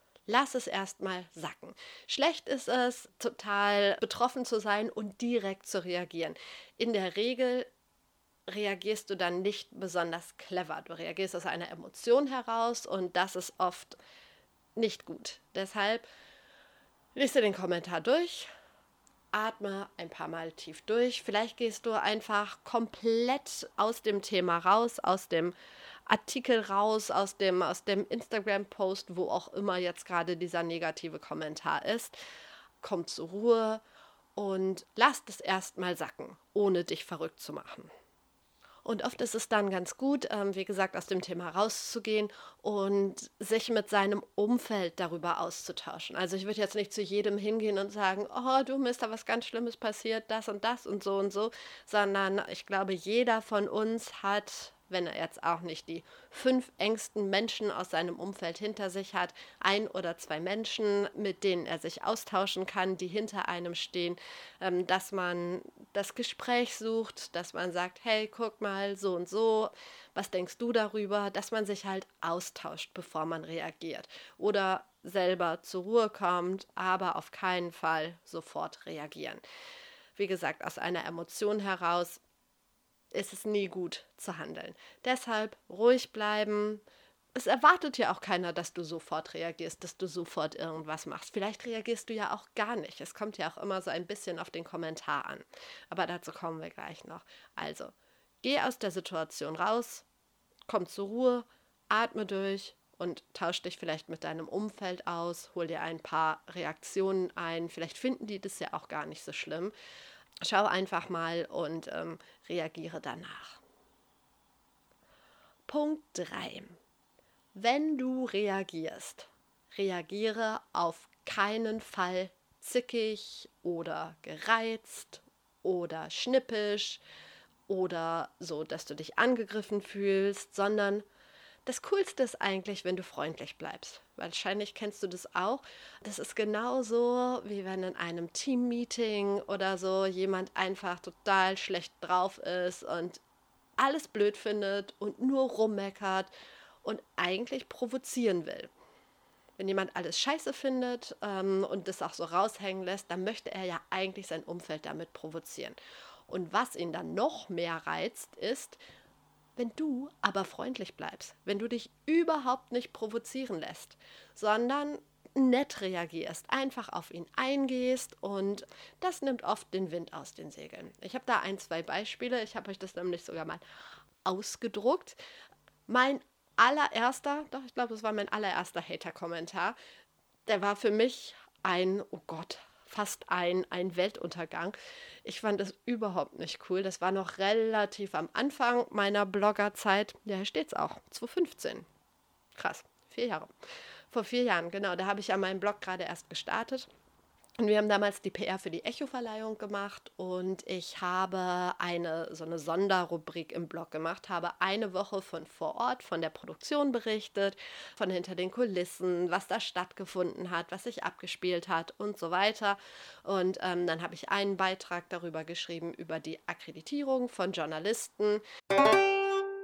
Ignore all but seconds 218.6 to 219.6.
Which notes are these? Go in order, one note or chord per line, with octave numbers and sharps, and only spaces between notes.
G3
C#4
A3
G4